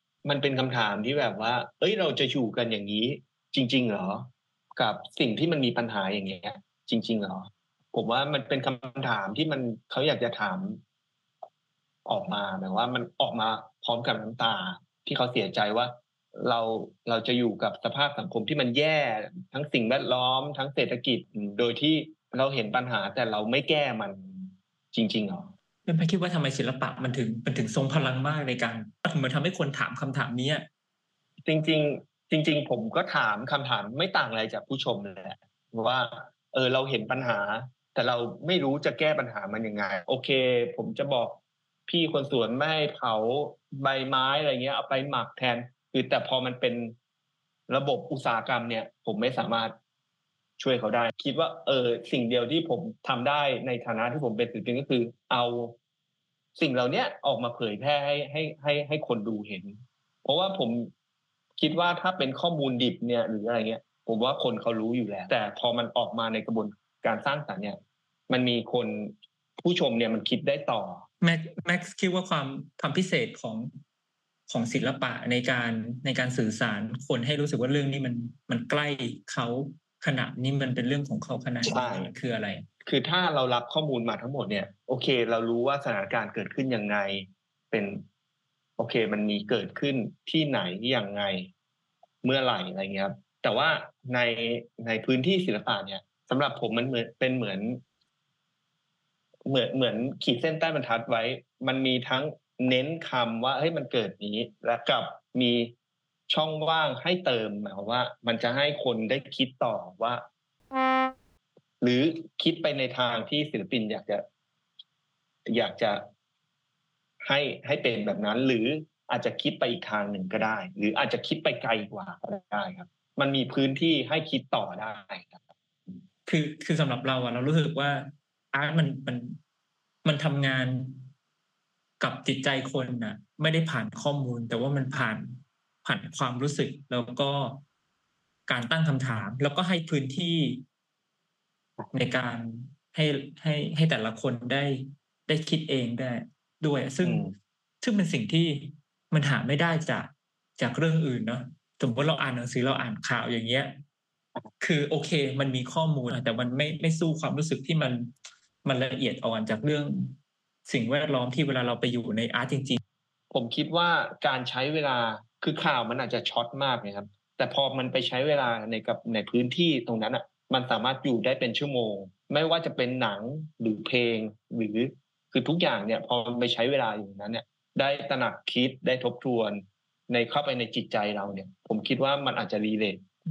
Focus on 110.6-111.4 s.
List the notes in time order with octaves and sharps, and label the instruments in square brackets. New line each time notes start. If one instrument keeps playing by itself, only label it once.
[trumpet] C4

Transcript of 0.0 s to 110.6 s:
มันเป็นคำถามที่แบบว่า เอ้ยเราจะอยู่กันอย่างนี้จริง ๆ เหรอกับสิ่งที่มันมีปัญหาอย่างเงี้ยจริง ๆ เหรอผมว่ามันเป็นคำถามที่มันเขาอยากจะถามออกมาหมายว่ามันออกมาพร้อมกับน้ำตาที่เขาเสียใจว่าเราเราจะอยู่กับสภาพสังคมที่มันแย่ทั้งสิ่งแวดล้อม ทั้งเศรษฐกิจโดยที่เราเห็นปัญหาแต่เราไม่แก้มันจริงๆเหรอไม่คิดว่าทำไมศิลปะมันถึงมันถึงทรงพลังมากในการถึงมาทำให้คนถามคำถามนี้จริง ๆ จริง ๆ ผมก็ถามคำถามไม่ต่างอะไรจากผู้ชมเลยแหละว่าเออเราเห็นปัญหาแต่เราไม่รู้จะแก้ปัญหามันยังไง โอเคผมจะบอกพี่คนสวนไม่ให้เผาใบไม้อะไรเงี้ยเอาไปหมักแทนคือแต่พอมันเป็นระบบอุตสาหกรรมเนี่ย ผมไม่สามารถช่วยเขาได้ คิดว่า เออ สิ่งเดียวที่ผมทำได้ในฐานะที่ผมเป็นศิลปินก็คือ เอาสิ่งเหล่านี้ออกมาเผยแพร่ให้ให้ให้ให้คนดูเห็นเพราะว่าผมคิดว่าถ้าเป็นข้อมูลดิบเนี่ย หรืออะไรเงี้ย ผมว่าคนเขารู้อยู่แล้ว แต่พอมันออกมาในกระบวนการสร้างสรรค์เนี่ยมันมีคนผู้ชมเนี่ยมันคิดได้ต่อแม็กแม็กคิดว่าความความพิเศษของของศิลปะในการในการสื่อสารคนให้รู้สึกว่าเรื่องนี้มันมันใกล้เขาขนาดนี้มันเป็นเรื่องของเขาขนาดนี้คืออะไรคือถ้าเรารับข้อมูลมาทั้งหมดเนี่ย โอเค เรารู้ว่าสถานการณ์เกิดขึ้นยังไงเป็นโอเค มันมีเกิดขึ้นที่ไหนยังไงเมื่อไหร่อะไรเงี้ยครับแต่ว่าในในพื้นที่ศิลปะเนี่ยสำหรับผมมันเหมือนเป็นเหมือนเหมือนเหมือนขีดเส้นใต้บรรทัดไว้มันมีทั้งเน้นคำว่าเฮ้ยมันเกิดนี้ แล้วกับมีช่องว่างให้เติมหมายความว่า มันจะให้คนได้คิดต่อว่า